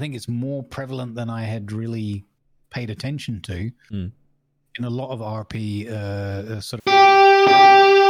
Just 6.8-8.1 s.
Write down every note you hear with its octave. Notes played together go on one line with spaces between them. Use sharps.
G4
G4